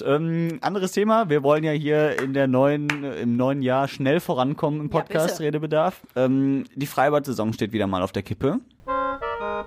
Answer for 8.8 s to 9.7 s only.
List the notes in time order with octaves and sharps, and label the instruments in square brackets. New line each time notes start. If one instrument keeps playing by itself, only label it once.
[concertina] C#4 [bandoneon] C5
[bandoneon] A#4 [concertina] D5 E5
[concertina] G#3 D#6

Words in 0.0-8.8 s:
Ähm, anderes Thema. Wir wollen ja hier in der neuen, im neuen Jahr schnell vorankommen im Ja, Podcast bitte. Redebedarf. Ähm, die Freibad-Saison steht wieder mal auf der Kippe.